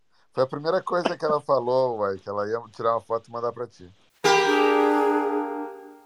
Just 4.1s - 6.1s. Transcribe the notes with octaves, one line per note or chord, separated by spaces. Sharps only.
A#3 G4 B5
D4 G#4